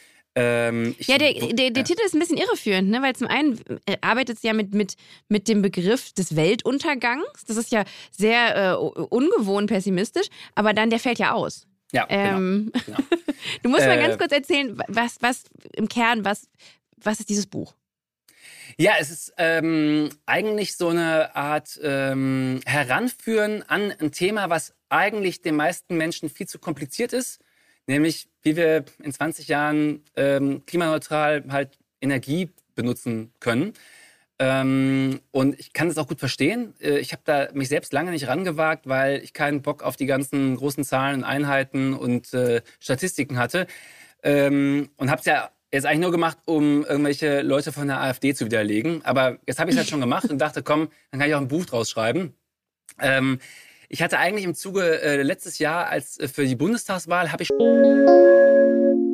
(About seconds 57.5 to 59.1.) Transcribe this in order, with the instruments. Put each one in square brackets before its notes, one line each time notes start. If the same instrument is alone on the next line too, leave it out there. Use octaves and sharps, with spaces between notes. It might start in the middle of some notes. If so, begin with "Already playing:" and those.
Already playing: [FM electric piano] C#4 G#4
[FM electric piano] A#3 [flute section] C#5
[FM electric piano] C#4
F4